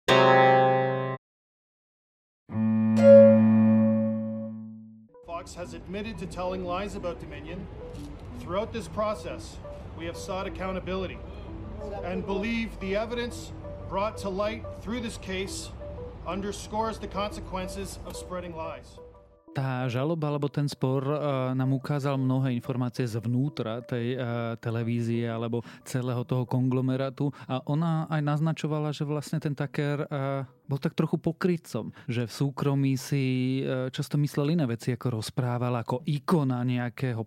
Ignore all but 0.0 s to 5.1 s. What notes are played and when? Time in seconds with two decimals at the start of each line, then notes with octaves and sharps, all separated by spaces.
0.08 C3 F#3 G#3 C4
2.49 A2
2.97 C#4 C#5 F5